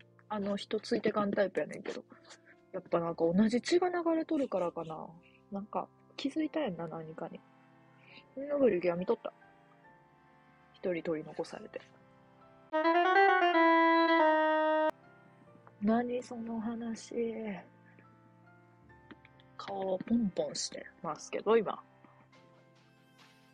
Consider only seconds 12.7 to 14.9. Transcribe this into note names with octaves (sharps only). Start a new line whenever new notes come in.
D#4
E4
F4
F#4
G4
F#4
F4
E4
E4
D#4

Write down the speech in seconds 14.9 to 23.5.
何その話。顔をポンポンしてますけど、今。